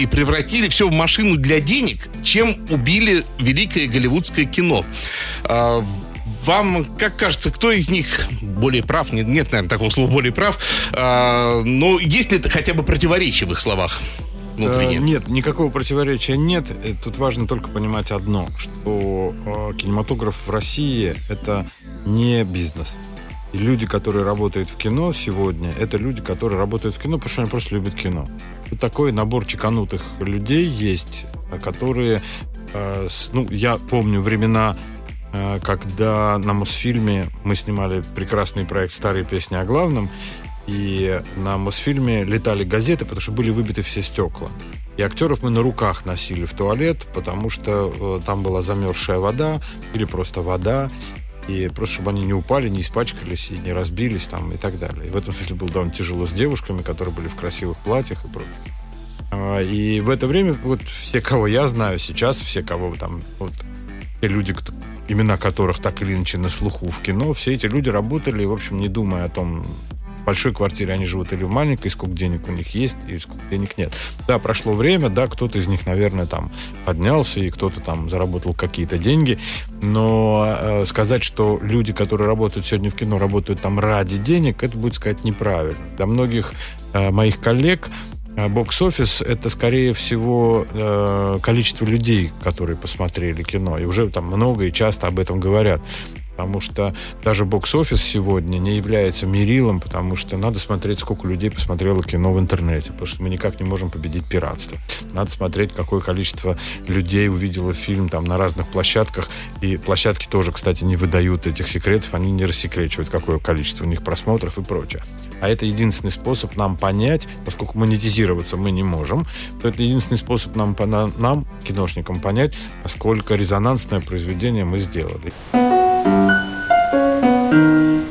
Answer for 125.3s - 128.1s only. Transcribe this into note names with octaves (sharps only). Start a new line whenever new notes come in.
B3
F#4
G2
F#6
F5
C#4
B3
D#3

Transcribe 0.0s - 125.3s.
и превратили все в машину для денег, чем убили великое голливудское кино. А, вам, как кажется, кто из них более прав? Нет, нет наверное, такого слова более прав. Но есть ли хотя бы противоречие в их словах? Внутренне? Э, нет, никакого противоречия нет. Э, Тут важно только понимать одно, что э, кинематограф в России это не бизнес. И люди, которые работают в кино сегодня, это люди, которые работают в кино, потому что они просто любят кино. Вот такой набор чеканутых людей есть, которые, ну, я помню времена, когда на Мосфильме мы снимали прекрасный проект «Старые песни о главном», и на Мосфильме летали газеты, потому что были выбиты все стекла. И актеров мы на руках носили в туалет, потому что э, там была замерзшая вода или просто вода. И просто, чтобы они не упали, не испачкались и не разбились там и так далее. И в этом смысле было довольно тяжело с девушками, которые были в красивых платьях и прочее. А, И в это время вот все, кого я знаю сейчас, все, кого там, вот, те люди, кто- имена которых так или иначе на слуху в кино, все эти люди работали, в общем, не думая о том, большой квартире они живут или в маленькой, сколько денег у них есть и сколько денег нет. Да, прошло время, да, кто-то из них, наверное, там поднялся, и кто-то там заработал какие-то деньги, но э, сказать, что люди, которые работают сегодня в кино, работают там ради денег, это будет сказать неправильно. Для многих э, моих коллег а Бокс-офис это, скорее всего, э, количество людей, которые посмотрели кино. И уже там много и часто об этом говорят. Потому что даже бокс-офис сегодня не является мерилом, потому что надо смотреть, сколько людей посмотрело кино в интернете, потому что мы никак не можем победить пиратство. Надо смотреть, какое количество людей увидело фильм там на разных площадках. И площадки тоже, кстати, не выдают этих секретов, они не рассекречивают, какое количество у них просмотров и прочее. А это единственный способ нам понять, поскольку монетизироваться мы не можем, то это единственный способ нам, нам киношникам, понять, насколько резонансное произведение мы сделали.